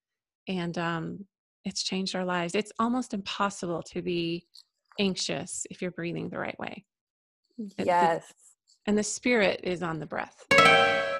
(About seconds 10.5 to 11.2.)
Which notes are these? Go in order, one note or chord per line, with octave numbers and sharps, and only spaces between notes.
C#5
E5
G5